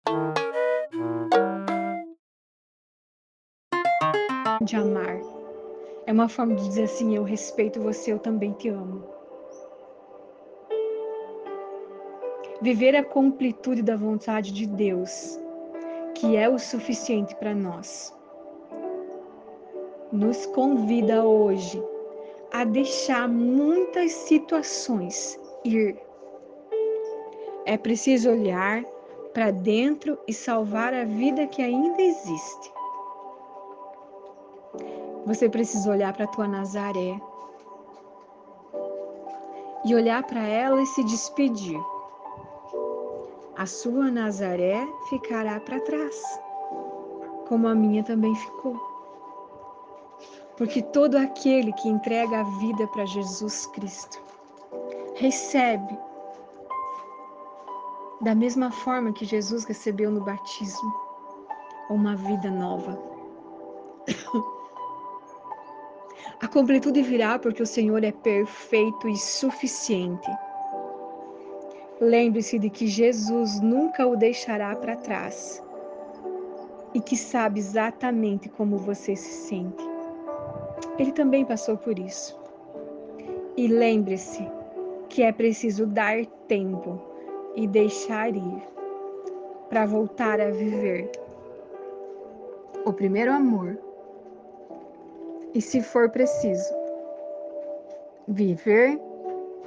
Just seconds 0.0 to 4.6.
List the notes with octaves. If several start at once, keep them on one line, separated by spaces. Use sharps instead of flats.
D#3 A3 E4
C#4 A#4
B4 D#5
A#2 E4
G3 A#4 C#5 F#5
E4 F5
F4
F5
D#3
G#4
C4
A3